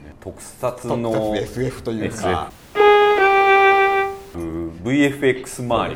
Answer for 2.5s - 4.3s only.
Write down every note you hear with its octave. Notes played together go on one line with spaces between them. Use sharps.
G#4
G4